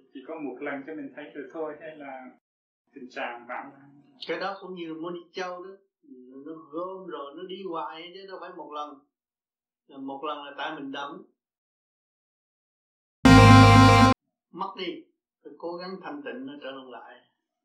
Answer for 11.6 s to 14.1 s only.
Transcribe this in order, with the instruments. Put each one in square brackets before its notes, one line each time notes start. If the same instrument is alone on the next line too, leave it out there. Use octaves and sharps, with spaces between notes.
[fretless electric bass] G#1 [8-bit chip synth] A#3 C4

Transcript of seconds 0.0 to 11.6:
chỉ có một lần cho mình thấy rồi thôi hay là tình trạng vạn cái đó cũng như Moni Châu đó. Nó gom rồi nó đi hoài chứ đâu phải một lần. Một lần là tại mình đấm